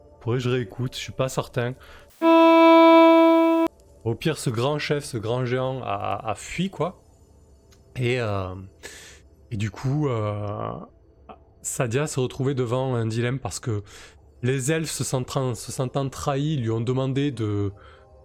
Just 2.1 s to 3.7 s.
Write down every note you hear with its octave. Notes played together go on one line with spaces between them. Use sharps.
E4